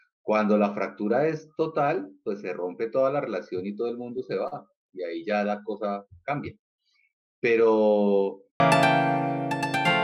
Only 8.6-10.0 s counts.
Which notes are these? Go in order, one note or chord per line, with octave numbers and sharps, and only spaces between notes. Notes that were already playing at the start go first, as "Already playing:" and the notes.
Already playing: C#3 E3 A#3
A5
G5
A5
A5
G5
F3 A3 F5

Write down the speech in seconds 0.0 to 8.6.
Cuando la fractura es total, pues se rompe toda la relación y todo el mundo se va. Y ahí ya la cosa cambia pero,